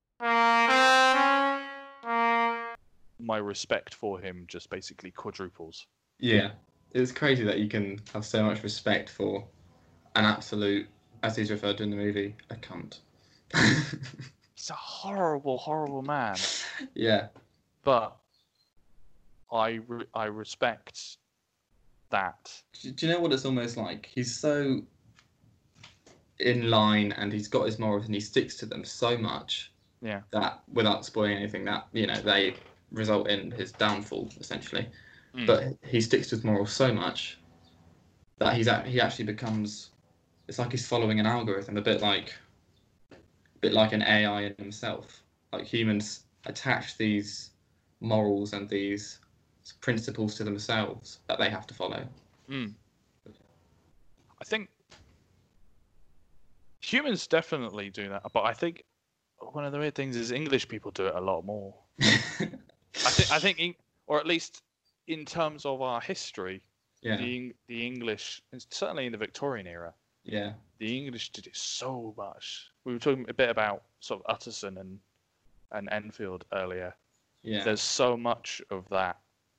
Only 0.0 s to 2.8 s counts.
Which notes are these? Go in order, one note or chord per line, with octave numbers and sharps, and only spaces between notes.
A#3
C4
C#4
A#3